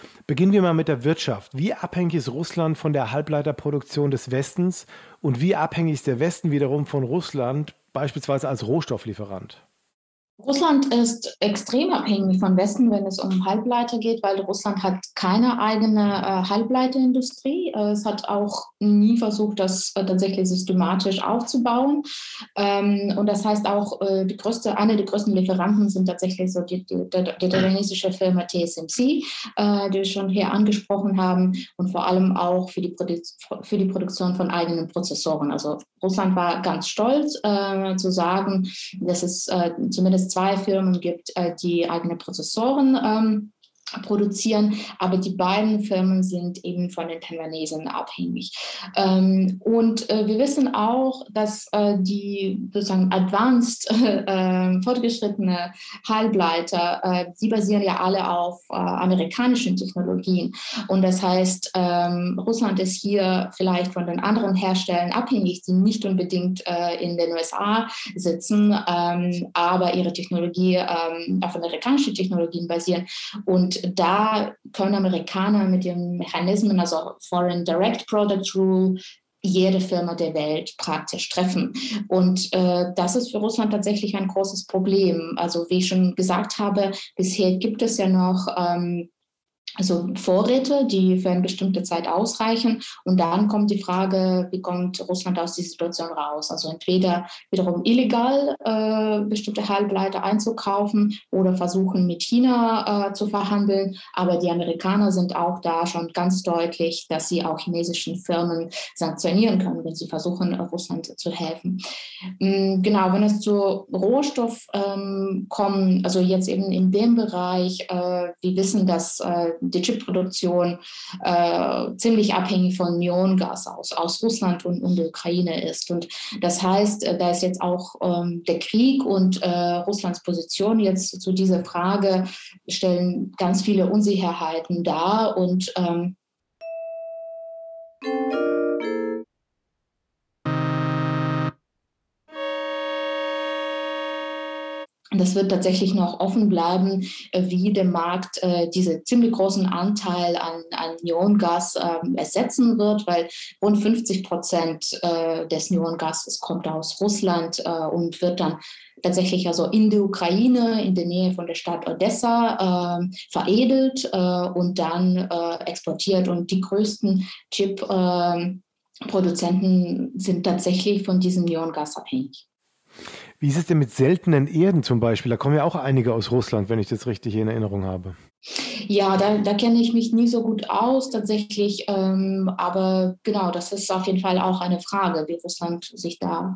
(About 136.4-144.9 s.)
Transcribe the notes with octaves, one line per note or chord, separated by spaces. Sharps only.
E5
C4 C#4 A4 C5 G5
D4 F4 A#4 D5 D#5
A#3 E4 G#4 A4 C5
C3 D#3
D#4 C#5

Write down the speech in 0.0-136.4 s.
Beginnen wir mal mit der Wirtschaft. Wie abhängig ist Russland von der Halbleiterproduktion des Westens und wie abhängig ist der Westen wiederum von Russland, beispielsweise als Rohstofflieferant? Russland ist extrem abhängig von Westen, wenn es um Halbleiter geht, weil Russland hat keine eigene äh, Halbleiterindustrie. Äh, es hat auch nie versucht, das äh, tatsächlich systematisch aufzubauen. Ähm, und das heißt auch, äh, die größte, eine der größten Lieferanten sind tatsächlich so die, die, die, die taiwanesische Firma TSMC, äh, die wir schon hier angesprochen haben, und vor allem auch für die, Produ für die Produktion von eigenen Prozessoren. Also Russland war ganz stolz äh, zu sagen, dass es zumindest zwei Firmen gibt, äh, die eigene Prozessoren ähm, produzieren, aber die beiden Firmen sind eben von den Taiwanesen abhängig. Ähm, und äh, wir wissen auch, dass äh, die sozusagen advanced, äh, fortgeschrittene Halbleiter, äh, die basieren ja alle auf äh, amerikanischen Technologien. Und das heißt, ähm, Russland ist hier vielleicht von den anderen Herstellern abhängig, die nicht unbedingt äh, in den USA sitzen, ähm, aber ihre Technologie ähm, auf amerikanischen Technologien basieren. Und da können Amerikaner mit den Mechanismen, also Foreign Direct Product Rule, jede Firma der Welt praktisch treffen. Und äh, das ist für Russland tatsächlich ein großes Problem. Also wie ich schon gesagt habe, bisher gibt es ja noch ähm, also Vorräte, die für eine bestimmte Zeit ausreichen. Und dann kommt die Frage, wie kommt Russland aus dieser Situation raus? Also entweder wiederum illegal äh, bestimmte Halbleiter einzukaufen oder versuchen mit China äh, zu verhandeln. Aber die Amerikaner sind auch da schon ganz deutlich, dass sie auch chinesischen Firmen sanktionieren können, wenn sie versuchen, Russland zu helfen. Mhm, genau, wenn es zu Rohstoff ähm, kommen, also jetzt eben in dem Bereich, äh, wir wissen, dass äh, die Chipproduktion äh, ziemlich abhängig von Neongas aus, aus Russland und, und der Ukraine ist. Und das heißt, äh, da ist jetzt auch ähm, der Krieg und äh, Russlands Position jetzt zu dieser Frage stellen ganz viele Unsicherheiten dar und ähm,